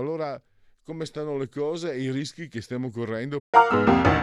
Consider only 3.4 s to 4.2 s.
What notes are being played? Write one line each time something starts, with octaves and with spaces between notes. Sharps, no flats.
A#4 F5 F#5 A#5 D6 F6
G#2 G#3 B3 E6
C2 F2 A#3 G4
A1 D2 D#3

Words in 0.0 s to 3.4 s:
allora come stanno le cose e i rischi che stiamo correndo